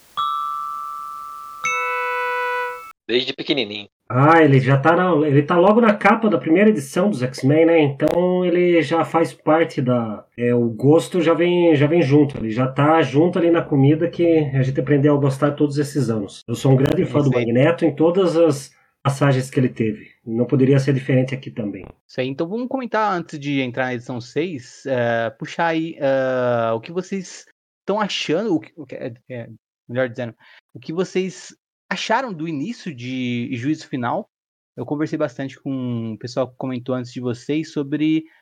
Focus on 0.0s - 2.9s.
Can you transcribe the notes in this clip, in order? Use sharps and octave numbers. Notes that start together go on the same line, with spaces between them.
D6 E6
B4 E6 C#7 E7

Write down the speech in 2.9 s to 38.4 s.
Desde pequenininho. Ah, ele já tá na, ele tá logo na capa da primeira edição dos X-Men, né? Então ele já faz parte da é, o gosto já vem já vem junto, ele já tá junto ali na comida que a gente aprendeu a gostar todos esses anos. Eu sou um grande fã do Magneto em todas as passagens que ele teve. Não poderia ser diferente aqui também. Isso aí, então vamos comentar antes de entrar na edição 6, uh, é, puxar aí uh, o que vocês estão achando, o que, o que é, é, melhor dizendo, o que vocês acharam do início de Juízo Final? Eu conversei bastante com o pessoal que comentou antes de vocês sobre